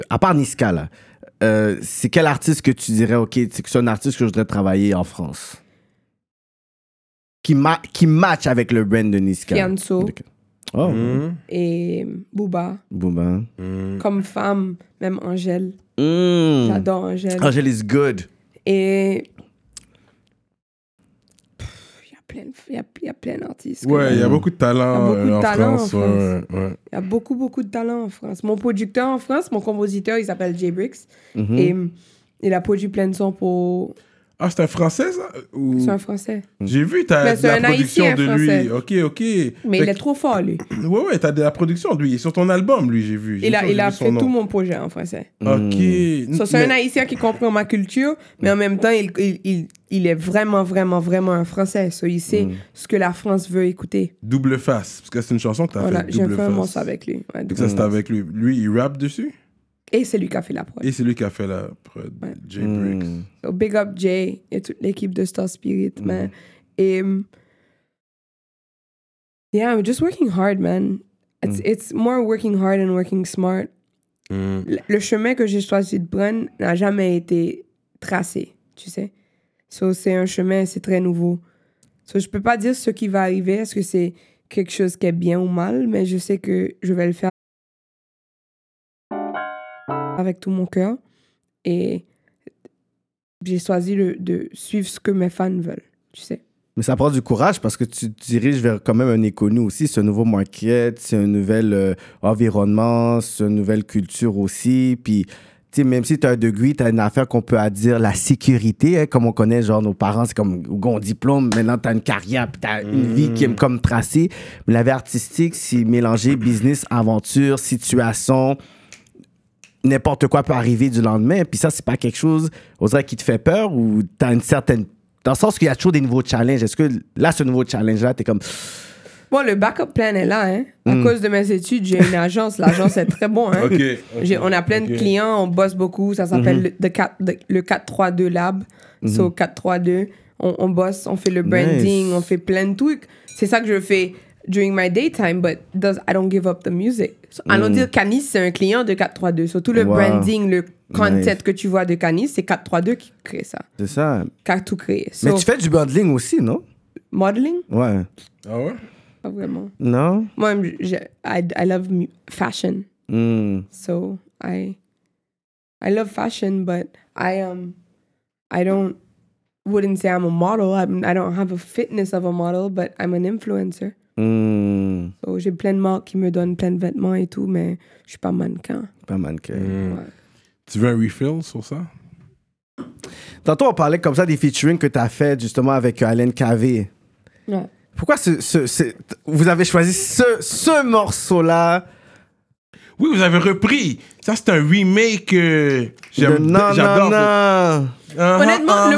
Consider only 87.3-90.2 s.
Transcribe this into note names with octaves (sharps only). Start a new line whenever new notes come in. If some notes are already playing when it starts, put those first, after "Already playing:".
G#3 D4 F#4 G4 F5 F#5
D#5 F#5 C6 F6 G6 G#6
C#3 D#4 A4 F#5 B5 E6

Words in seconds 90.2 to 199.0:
avec tout mon cœur. Et j'ai choisi de, de suivre ce que mes fans veulent, tu sais. Mais ça prend du courage parce que tu te diriges vers quand même un inconnu aussi. C'est un nouveau market, c'est un nouvel euh, environnement, c'est une nouvelle culture aussi. Puis, tu sais, même si tu as un degré, tu as une affaire qu'on peut à dire la sécurité, hein, comme on connaît, genre nos parents, c'est comme on diplôme, maintenant tu as une carrière, puis tu as une vie qui est comme tracée. Mais la vie artistique, c'est mélanger business, aventure, situation n'importe quoi peut arriver du lendemain. Puis ça, c'est pas quelque chose, on dirait, qui te fait peur ou t'as une certaine. Dans le sens qu'il y a toujours des nouveaux challenges. Est-ce que là, ce nouveau challenge-là, t'es comme. Bon, le backup plan est là, hein. À cause de mes études, j'ai une agence. L'agence est très bon, hein. On a plein de clients, on bosse beaucoup. Ça s'appelle quatre- the- le 432 Lab. So, 432. On, on bosse, on fait le branding, Nice. on fait plein de trucs. C'est ça que je fais during my daytime, but does, I don't give up the music. So, Allons dire Canis, c'est un client de 432. So, tout le Wow. branding, le content Nice. que tu vois de Canis, c'est 432 qui crée ça, C'est ça. qui a tout créé. So, Mais tu fais du bundling aussi, non? modeling? Ouais. Ah ouais? Pas vraiment. Non? Moi, j'ai- I, I love fashion. Hmm. So I I love fashion, but I um I don't wouldn't say I'm a model. I'm, I don't have a fitness of a model, but I'm an influencer. Hmm. So j'ai plein de marques qui me donnent plein de vêtements et tout, mais je suis pas mannequin. Pas mannequin. Ouais. Tu veux un refill sur ça? Tantôt, on parlait comme ça des featuring que tu as fait justement avec euh, Alain KV. Ouais. Pourquoi ce, ce- ce- vous avez choisi ce, ce morceau-là? Oui, vous avez repris. Ça, c'est un remake. euh, J'adore. non. Uh-huh, Honnêtement, le uh-huh.